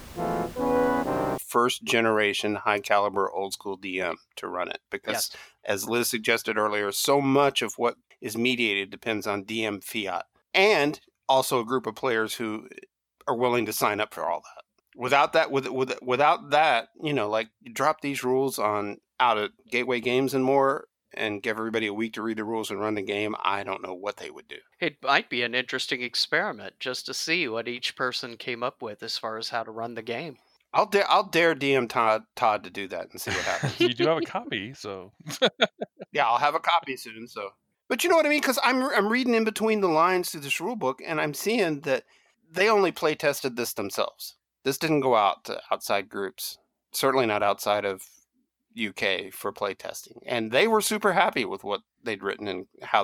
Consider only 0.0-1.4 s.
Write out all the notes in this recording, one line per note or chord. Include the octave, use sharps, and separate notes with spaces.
B2 E3 F3 G#3 A3 F4
E2 B3 C#4 B4
C2 F#2 C3 D#3 C4 D4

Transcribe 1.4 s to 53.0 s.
first generation high caliber old school DM to run it, because Yes. as Liz suggested earlier, so much of what is mediated depends on DM fiat, and also a group of players who are willing to sign up for all that. Without that, with, with without that, you know, like you drop these rules on out of Gateway Games and more, and give everybody a week to read the rules and run the game. I don't know what they would do. It might be an interesting experiment just to see what each person came up with as far as how to run the game. I'll dare I'll dare DM Todd Todd to do that and see what happens. you do have a copy, so yeah, I'll have a copy soon. So, but you know what I mean? Because I'm I'm reading in between the lines through this rule book, and I'm seeing that they only play tested this themselves. This didn't go out to outside groups. Certainly not outside of UK for play testing, and they were super happy with what they'd written and how